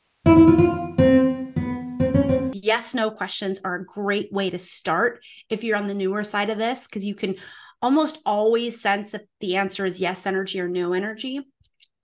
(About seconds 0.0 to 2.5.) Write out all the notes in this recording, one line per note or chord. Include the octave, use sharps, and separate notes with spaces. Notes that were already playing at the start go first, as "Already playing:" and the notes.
E4
E4
F4
F4
C4
B3
C4
C#4
C4